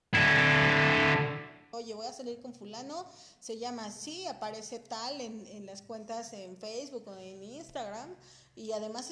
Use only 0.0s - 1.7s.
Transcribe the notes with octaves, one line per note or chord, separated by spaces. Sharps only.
D3 E4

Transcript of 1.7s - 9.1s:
oye, voy a salir con fulano, se llama así, aparece tal en, en las cuentas en Facebook o en Instagram. Y además